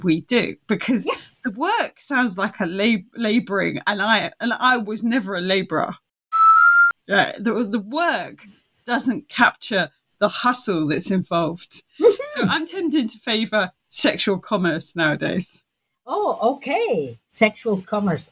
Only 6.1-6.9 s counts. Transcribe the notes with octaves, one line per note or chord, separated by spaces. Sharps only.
E6
F6